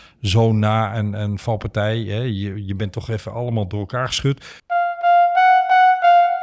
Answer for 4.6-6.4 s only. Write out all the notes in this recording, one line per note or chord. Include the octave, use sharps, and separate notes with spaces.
F5
F5
F#5
F#5
F5